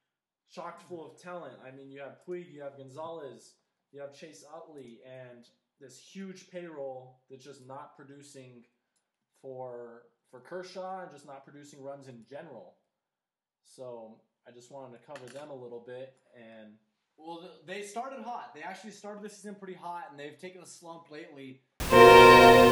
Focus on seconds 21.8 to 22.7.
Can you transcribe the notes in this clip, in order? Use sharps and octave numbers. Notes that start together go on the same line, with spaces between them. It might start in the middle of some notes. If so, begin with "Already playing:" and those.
B2 F4 A#4 C5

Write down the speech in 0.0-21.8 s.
chock full of talent. I mean, you have Puig, you have Gonzalez, you have Chase Utley, and this huge payroll that's just not producing for for Kershaw and just not producing runs in general. So I just wanted to cover them a little bit and. Well, they started hot. They actually started the season pretty hot, and they've taken a slump lately.